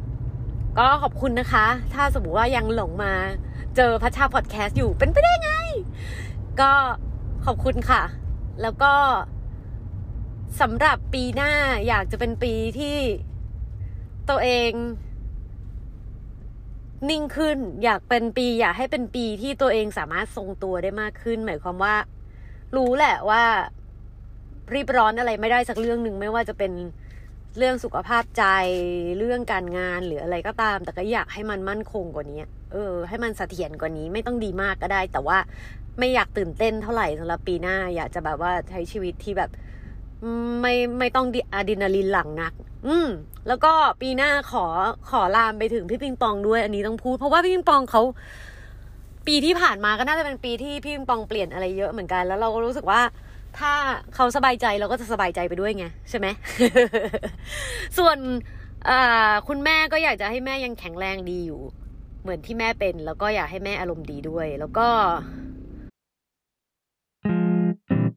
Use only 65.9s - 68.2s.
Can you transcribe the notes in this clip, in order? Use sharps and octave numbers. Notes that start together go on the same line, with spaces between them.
F3 G#3
A#2 D3 E3 G3 C4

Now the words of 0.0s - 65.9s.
ก็ขอบคุณนะคะ ถ้าสมมติว่ายังหลงมาเจอพัชชาพอดแคสต์อยู่เป็นไปได้ไงก็ขอบคุณค่ะแล้วก็สำหรับปีหน้าอยากจะเป็นปีที่ตัวเองนิ่งขึ้น อยากเป็นปี อยากให้เป็นปีที่ตัวเองสามารถทรงตัวได้มากขึ้น หมายความว่ารู้แหละว่ารีบร้อนอะไรไม่ได้สักเรื่องหนึ่งไม่ว่าจะเป็นเรื่องสุขภาพใจเรื่องการงานหรืออะไรก็ตาม แต่ก็อยากให้มันมั่นคงกว่านี้เออ ให้มันเสถียรกว่านี้ไม่ต้องดีมากก็ได้ แต่ว่าไม่อยากตื่นเต้นเท่าไหร่สำหรับปีหน้า อยากจะแบบว่าใช้ชีวิตที่แบบไม่ไม่ต้องอะดรีนาลีนหลังนักอืมแล้วก็ปีหน้าขอขอลามไปถึงพี่ปิงปองด้วย อันนี้ต้องพูด เพราะว่าพี่ปิงปองเขาปีที่ผ่านมาก็น่าจะเป็นปีที่พี่ปิงปองเปลี่ยนอะไรเยอะเหมือนกัน แล้วเราก็รู้สึกว่าถ้าเขาสบายใจเราก็จะสบายใจไปด้วยไงใช่ไหมส่วนคุณแม่ก็อยากจะให้แม่ยังแข็งแรงดีอยู่เหมือนที่แม่เป็น แล้วก็อยากให้แม่อารมณ์ดีด้วย แล้วก็